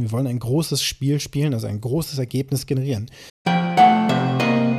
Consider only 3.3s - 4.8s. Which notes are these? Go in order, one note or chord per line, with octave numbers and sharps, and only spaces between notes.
F3 G5
A3 F#5
C3 E5
A#3 D#5